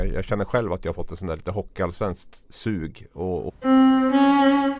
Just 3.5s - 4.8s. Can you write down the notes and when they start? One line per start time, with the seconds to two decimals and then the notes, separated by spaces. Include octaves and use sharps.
3.63 C4
4.12 C#4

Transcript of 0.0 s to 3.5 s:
Jag, jag känner själv att jag har fått ett sånt där lite hockeyallsvenskt sug och,